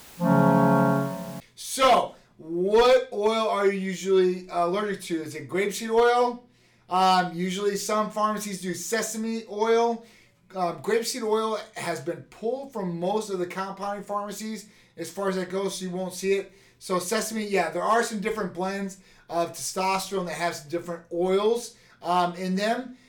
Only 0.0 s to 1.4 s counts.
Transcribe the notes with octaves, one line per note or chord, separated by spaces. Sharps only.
C#3 F3 F#3 A3 C#4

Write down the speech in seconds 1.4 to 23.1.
So, what oil are you usually allergic to? Is it grapeseed oil? Um, usually, some pharmacies do sesame oil. Um, grapeseed oil has been pulled from most of the compounding pharmacies as far as that goes, so you won't see it. So, sesame, yeah, there are some different blends of testosterone that have some different oils um, in them.